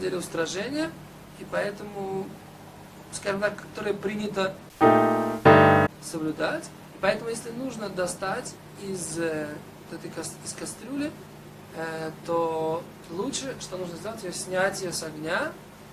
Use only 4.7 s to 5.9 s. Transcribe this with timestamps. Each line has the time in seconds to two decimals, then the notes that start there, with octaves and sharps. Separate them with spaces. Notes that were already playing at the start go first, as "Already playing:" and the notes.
4.81 A#2 A3 D#4 G4
5.45 G2 D3 A3 D#4 G4